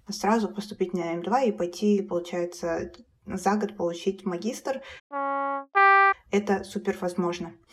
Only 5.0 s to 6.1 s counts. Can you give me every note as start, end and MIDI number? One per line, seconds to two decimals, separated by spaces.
5.13 5.59 61
5.76 6.11 67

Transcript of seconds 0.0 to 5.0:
а сразу поступить на М2 и пойти, получается, за год получить магистр,